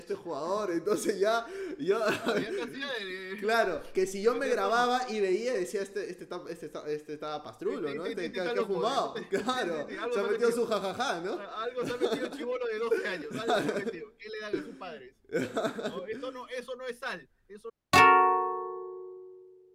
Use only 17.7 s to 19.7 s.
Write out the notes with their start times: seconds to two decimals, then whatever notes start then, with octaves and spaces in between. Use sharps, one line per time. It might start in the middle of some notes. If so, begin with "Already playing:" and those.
17.93 F#4 A4 A#4